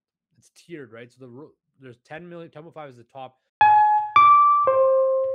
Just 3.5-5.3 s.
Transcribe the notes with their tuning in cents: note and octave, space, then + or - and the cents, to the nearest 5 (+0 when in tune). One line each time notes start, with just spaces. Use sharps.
G#5 +30
D6 -10
C5 +20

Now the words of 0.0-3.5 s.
it's tiered right? So the there's 10 million 10.5 is the top.